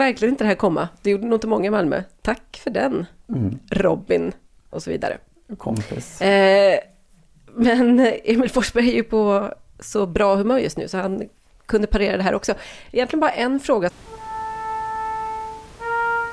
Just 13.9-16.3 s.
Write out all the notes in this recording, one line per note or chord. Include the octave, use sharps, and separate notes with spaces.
A4
A#4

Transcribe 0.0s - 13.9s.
verkligen inte det här komma. Det gjorde nog inte många i Malmö. Tack för den, Robin och så vidare. Kompis. Eh, men Emil Forsberg är ju på så bra humör just nu så han kunde parera det här också. Egentligen bara en fråga